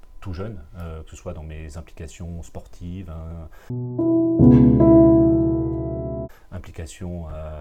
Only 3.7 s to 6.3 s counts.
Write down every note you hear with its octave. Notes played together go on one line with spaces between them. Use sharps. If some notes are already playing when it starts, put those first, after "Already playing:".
Already playing: B2
E4
C#2 B2 B3
E4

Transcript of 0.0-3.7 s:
tout jeune, que ce soit dans mes implications sportives, hein,